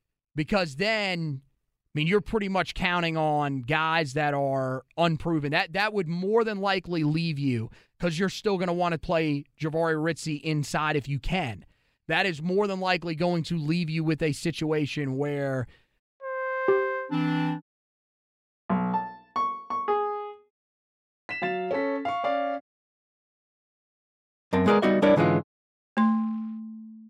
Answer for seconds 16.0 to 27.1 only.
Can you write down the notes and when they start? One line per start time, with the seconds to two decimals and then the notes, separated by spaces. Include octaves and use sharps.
16.23 C5
16.68 G4
17.10 E3 C4 D4
18.69 B1
18.94 A5
19.36 C#6
19.70 C#6
19.88 G#4
21.29 B6 E7
21.42 F#3 F5 A6 E7
21.71 C#4 A4 B6
22.05 F5 C#6
22.24 C#4 D5 F5
24.53 F#2 C4 A#4 A5
24.66 G#3 B3 G#4 A#4 D5
24.82 G3 B3 D#4 F#4 D5 E5
25.02 G3 D4 E4 A#4 C#5 D5
25.16 G#2 D3 E3 G#3 C#4 F4
25.97 A3 C6